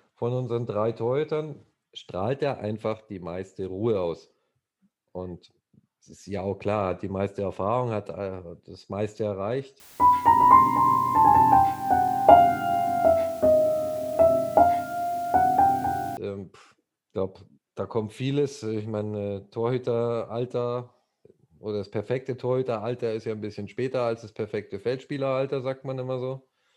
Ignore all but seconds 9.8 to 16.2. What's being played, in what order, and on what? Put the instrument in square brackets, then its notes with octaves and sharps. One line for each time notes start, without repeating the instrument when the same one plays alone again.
[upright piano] B5
A#5
B5
C6
A#5
A5
G#5
A5
G5
F#5
F5
E5
D#5
E5
F5
F#5
G5
G5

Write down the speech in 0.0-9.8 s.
von unseren drei Torhütern strahlt er einfach die meiste Ruhe aus. Und es ist ja auch klar, hat die meiste Erfahrung, hat äh, das meiste erreicht.